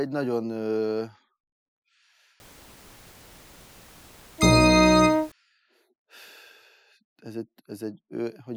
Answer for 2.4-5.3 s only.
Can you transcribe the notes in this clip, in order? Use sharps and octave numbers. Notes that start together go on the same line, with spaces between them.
B1 D#4 D#6 C7